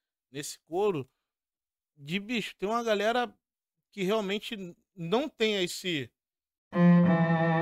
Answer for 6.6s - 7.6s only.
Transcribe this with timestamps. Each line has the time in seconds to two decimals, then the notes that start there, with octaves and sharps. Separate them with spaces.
6.74 F3
7.07 E3